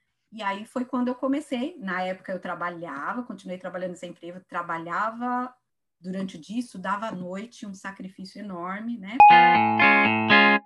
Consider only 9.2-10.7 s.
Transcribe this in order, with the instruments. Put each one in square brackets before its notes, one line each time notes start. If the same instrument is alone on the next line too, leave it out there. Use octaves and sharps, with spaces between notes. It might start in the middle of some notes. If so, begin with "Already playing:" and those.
Already playing: [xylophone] G#5
[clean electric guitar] F3 B3 F4
A2
G#3 C#4 F4
A2
G#3 C#4 F4